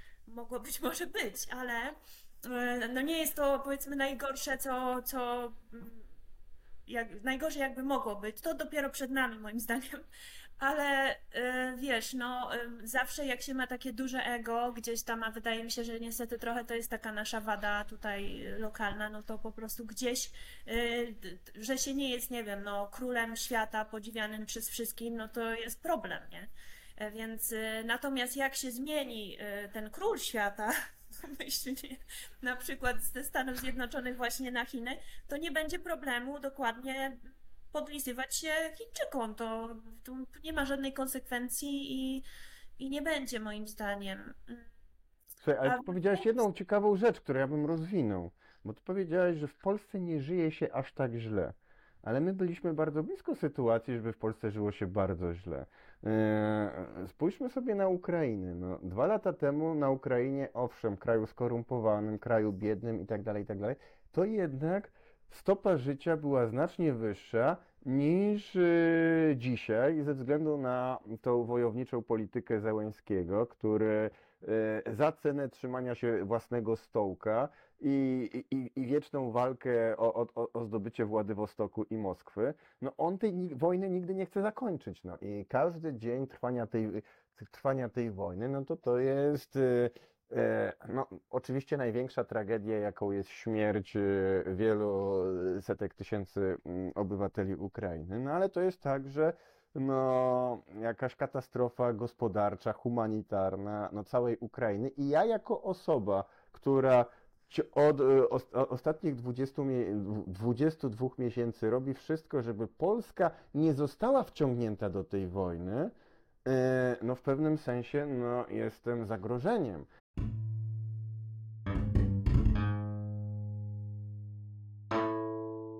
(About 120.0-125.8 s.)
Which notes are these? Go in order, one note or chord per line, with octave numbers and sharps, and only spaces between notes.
A2
G2
G#2
G2
A#2
A2
A2
G#2
A2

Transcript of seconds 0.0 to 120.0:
mogło być może być, ale y, no nie jest to powiedzmy najgorsze, co, co mm, jak, najgorzej jakby mogło być. To dopiero przed nami, moim zdaniem. Ale y, wiesz, no y, zawsze jak się ma takie duże ego gdzieś tam, a wydaje mi się, że niestety trochę to jest taka nasza wada tutaj lokalna, no to po prostu gdzieś, y, że się nie jest, nie wiem, no królem świata, podziwianym przez wszystkich, no to jest problem, nie? E, Więc natomiast jak się zmieni ten król świata, pomyślnie, na przykład ze Stanów Zjednoczonych właśnie na Chiny, to nie będzie problemu dokładnie podlizywać się Chińczykom. To, tu nie ma żadnej konsekwencji i, i nie będzie moim zdaniem. Słuchaj, ale A ty powiedziałeś jedną ciekawą rzecz, którą ja bym rozwinął, bo ty powiedziałeś, że w Polsce nie żyje się aż tak źle. Ale my byliśmy bardzo blisko sytuacji, żeby w Polsce żyło się bardzo źle. Eee, spójrzmy sobie na Ukrainę. No, dwa lata temu na Ukrainie, owszem, kraju skorumpowanym, kraju biednym i tak dalej, i tak dalej, to jednak stopa życia była znacznie wyższa niż e, dzisiaj ze względu na tą wojowniczą politykę Zełenskiego, który e, za cenę trzymania się własnego stołka i, i, i wieczną walkę o, o, o zdobycie Władywostoku i Moskwy, no on tej wojny nigdy nie chce zakończyć. No i każdy dzień trwania tej, trwania tej wojny, no to to jest e, no, oczywiście największa tragedia, jaką jest śmierć e, wielu setek tysięcy mm, obywateli Ukrainy, no ale to jest tak, że no, jakaś katastrofa gospodarcza, humanitarna, no, całej Ukrainy. I ja jako osoba, która od e, ostatnich 20, mie- 22 miesięcy robi wszystko, żeby Polska nie została wciągnięta do tej wojny, e, no w pewnym sensie no, jestem zagrożeniem,